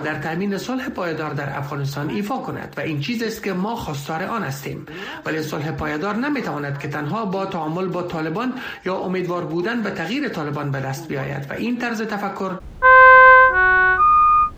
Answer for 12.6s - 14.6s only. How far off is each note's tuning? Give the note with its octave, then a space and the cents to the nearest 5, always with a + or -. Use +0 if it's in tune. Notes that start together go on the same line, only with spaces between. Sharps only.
C5 -20
F#4 +0
D#6 -30